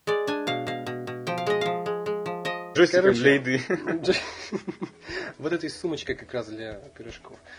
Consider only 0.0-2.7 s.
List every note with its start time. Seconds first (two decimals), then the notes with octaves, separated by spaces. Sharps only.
0.07 G#3 D5
0.27 D4 G#5
0.47 B2 F5
0.67 B2 F5
0.86 B2
1.07 B2
1.27 F3 G5
1.38 F5
1.47 G#3 D#5
1.61 F3 F5
1.86 G#3
2.06 G#3
2.26 F3
2.45 F3 D#5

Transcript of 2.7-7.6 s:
Джойстиком Короче, для еды. Вот этой сумочкой как раз для пирожков.